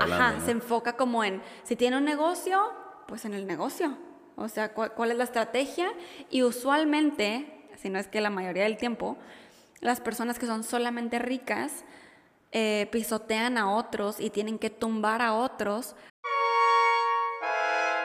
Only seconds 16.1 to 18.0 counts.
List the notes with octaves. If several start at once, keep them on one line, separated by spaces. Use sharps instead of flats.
A#4 C#5 C#6
E4 A4 B4 C5 F5 G#5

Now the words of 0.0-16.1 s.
hablando. Ajá, se enfoca como en, si tiene un negocio, pues en el negocio. O sea, cuál, cuál es la estrategia. Y usualmente, si no es que la mayoría del tiempo, las personas que son solamente ricas eh, pisotean a otros y tienen que tumbar a otros